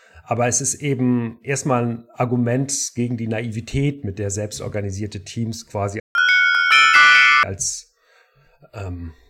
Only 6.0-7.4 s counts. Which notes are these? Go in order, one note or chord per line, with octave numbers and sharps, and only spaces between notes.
F6 F#6
C#7
F6
E6 F#6 A6 D7 D#7 G7
D6 F#6 B6 C7 E7
C#7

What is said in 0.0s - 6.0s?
Aber es ist eben erstmal ein Argument gegen die Naivität, mit der selbstorganisierte Teams quasi